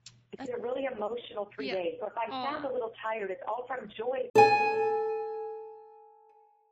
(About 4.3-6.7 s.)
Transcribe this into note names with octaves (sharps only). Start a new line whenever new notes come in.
A4 G#5